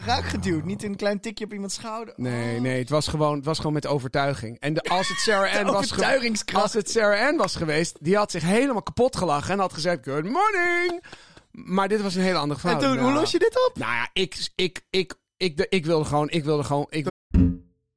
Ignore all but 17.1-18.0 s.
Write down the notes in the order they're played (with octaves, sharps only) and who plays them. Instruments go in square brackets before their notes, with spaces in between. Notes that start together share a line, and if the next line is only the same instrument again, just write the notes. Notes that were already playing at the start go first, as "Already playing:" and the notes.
[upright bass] F2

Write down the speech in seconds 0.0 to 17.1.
Raak geduwd. Niet een klein tikje op iemands schouder. Nee, nee, het was gewoon, het was gewoon met overtuiging. En de, als het Sarah Ann was geweest. Als het Sarah Ann was geweest, die had zich helemaal kapot gelachen en had gezegd: Good morning. Maar dit was een hele andere vrouw. En toen, Nou, hoe los je dit op? Nou ja, ik, ik, ik, ik, de- ik wilde gewoon, ik wilde gewoon, ik de